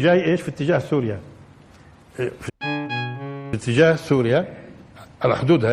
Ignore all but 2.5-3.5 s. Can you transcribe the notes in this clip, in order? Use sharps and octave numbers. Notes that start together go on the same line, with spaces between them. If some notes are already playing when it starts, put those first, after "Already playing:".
D3 G#5
B2 G#5
C#3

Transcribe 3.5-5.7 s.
اتجاه سوريا. على حدودها